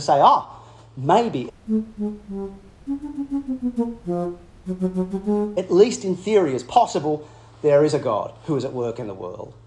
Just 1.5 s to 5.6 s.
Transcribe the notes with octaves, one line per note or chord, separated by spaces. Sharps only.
A3
G#3
G3
C#4
D4
C#4
C#4
C4
B3
A#3
F3
F#3
F#3
F#3
G3
G#3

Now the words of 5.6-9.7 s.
at least in theory, as possible, there is a God who is at work in the world,